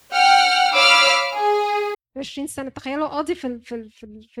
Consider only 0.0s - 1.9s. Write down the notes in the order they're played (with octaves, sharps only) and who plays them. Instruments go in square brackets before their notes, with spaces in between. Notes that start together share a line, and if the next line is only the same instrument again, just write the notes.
[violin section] F#5 G5 F6
C#5 F5 B5 D6 E6 F6
G#4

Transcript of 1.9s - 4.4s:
20 سنة. تخيلوا قاضي في, في, في, في